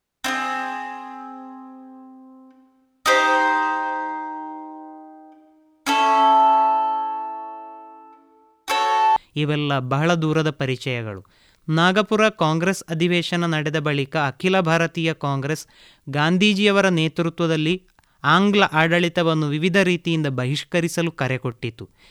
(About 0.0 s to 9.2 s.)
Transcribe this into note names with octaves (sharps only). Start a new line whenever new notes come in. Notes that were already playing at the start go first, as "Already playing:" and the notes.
C4 E4 G#4
D#4 G4 C5
C#4 E4 A4
F#4 A4 C#5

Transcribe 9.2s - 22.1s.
ಇವೆಲ್ಲ ಬಹಳ ದೂರದ ಪರಿಚಯಗಳು. ನಾಗಪುರ ಕಾಂಗ್ರೆಸ್ ಅಧಿವೇಶನ ನಡೆದ ಬಳಿಕ ಅಖಿಲ ಭಾರತೀಯ ಕಾಂಗ್ರೆಸ್ ಗಾಂಧೀಜಿಯವರ ನೇತೃತ್ವದಲ್ಲಿ ಆಂಗ್ಲ ಆಡಳಿತವನ್ನು ವಿವಿಧ ರೀತಿಯಿಂದ ಬಹಿಷ್ಕರಿಸಲು ಕರೆ ಕೊಟ್ಟಿತು.